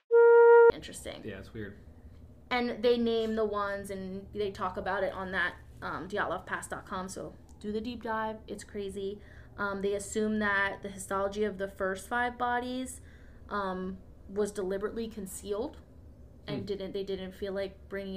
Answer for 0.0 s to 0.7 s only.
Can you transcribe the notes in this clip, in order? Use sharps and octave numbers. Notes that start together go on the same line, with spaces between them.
A#4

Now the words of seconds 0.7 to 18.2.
interesting Yeah, it's weird. and they name the ones and they talk about it on that um, dyatlovpass.com so do the deep dive it's crazy um, they assume that the histology of the first five bodies um, was deliberately concealed and didn't they didn't feel like bringing